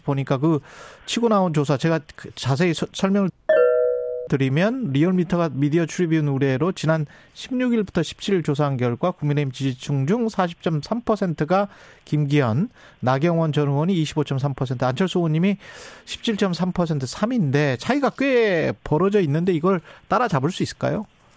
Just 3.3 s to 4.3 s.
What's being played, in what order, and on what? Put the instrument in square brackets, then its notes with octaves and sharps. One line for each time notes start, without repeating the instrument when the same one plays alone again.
[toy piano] D#5
C#5
B4